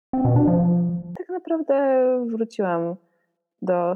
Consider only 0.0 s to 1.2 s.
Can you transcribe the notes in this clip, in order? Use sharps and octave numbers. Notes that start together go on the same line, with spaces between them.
C4
B2
D4
F3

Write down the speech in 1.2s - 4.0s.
tak naprawdę wróciłam do